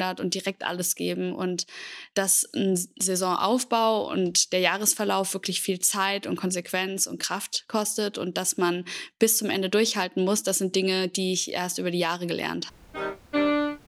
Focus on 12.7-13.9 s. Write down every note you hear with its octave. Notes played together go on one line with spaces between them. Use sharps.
C3 D#3 G3 D#4
C3 D#3 G3 D4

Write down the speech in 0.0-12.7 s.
und direkt alles geben und dass ein Saisonaufbau und der Jahresverlauf wirklich viel Zeit und Konsequenz und Kraft kostet und dass man bis zum Ende durchhalten muss, das sind Dinge, die ich erst über die Jahre gelernt